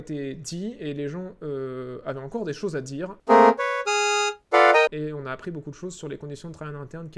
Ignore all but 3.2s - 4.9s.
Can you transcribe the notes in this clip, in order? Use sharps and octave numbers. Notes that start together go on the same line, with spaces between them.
A3 A#3 C4 G#4 A#4
B4 C#5
G#4 D#6 F6
F4 A4 B4 D5 F5 F#5
A#4 D#5 G5 A#5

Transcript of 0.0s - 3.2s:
été dit et les gens euh, avaient encore des choses à dire.